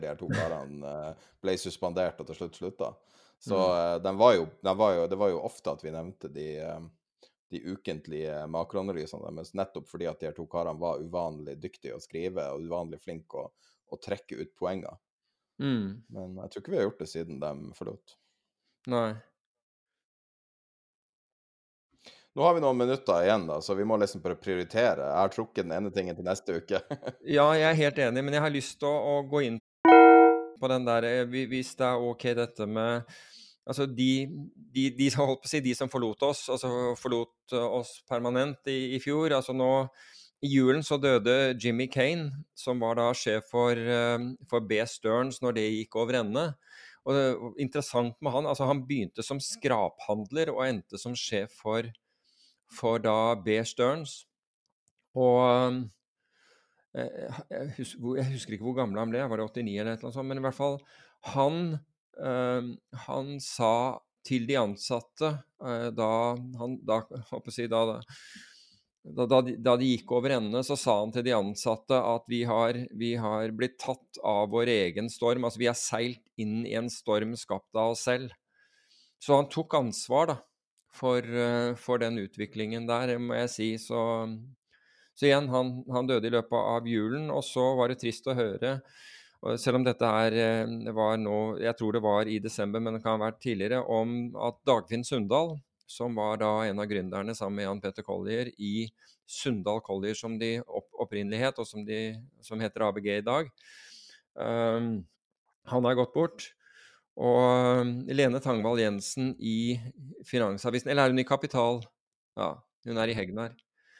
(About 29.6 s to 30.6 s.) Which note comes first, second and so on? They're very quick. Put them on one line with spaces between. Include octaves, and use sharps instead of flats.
E4 F#5 A#4